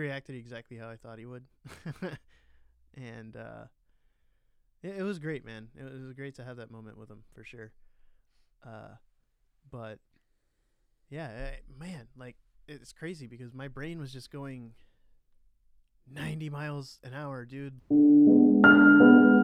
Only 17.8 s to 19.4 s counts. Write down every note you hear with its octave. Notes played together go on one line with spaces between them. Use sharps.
D3
G#3 B3
D3 F6
G#3 B3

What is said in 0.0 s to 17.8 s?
reacted exactly how I thought he would, and uh, it, it was great, man. It was great to have that moment with him for sure. Uh, but yeah, eh, man, like it's crazy because my brain was just going 90 miles an hour, dude.